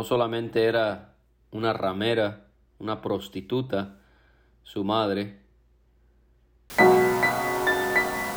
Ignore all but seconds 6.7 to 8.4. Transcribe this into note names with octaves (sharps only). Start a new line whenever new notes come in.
C#2 B2 F#3 B6
B6
A6
B6